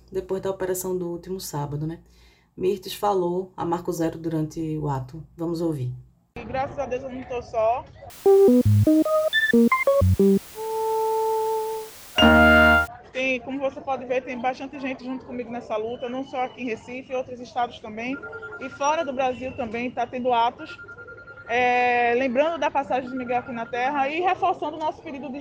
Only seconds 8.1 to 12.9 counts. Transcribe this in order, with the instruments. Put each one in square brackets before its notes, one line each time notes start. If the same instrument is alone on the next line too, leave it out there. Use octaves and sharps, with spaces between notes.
[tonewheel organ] G4
B3
G#2
D#4
D#5
A6
A#3
C6
C#5
F#2
G3
[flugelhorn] A4
[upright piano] D#2 F7 [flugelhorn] D#5 [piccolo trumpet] F5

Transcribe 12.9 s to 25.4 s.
Tem, como você pode ver, tem bastante gente junto comigo nessa luta, não só aqui em Recife, outros estados também. E fora do Brasil também está tendo atos, é, lembrando da passagem de Miguel aqui na Terra e reforçando o nosso pedido de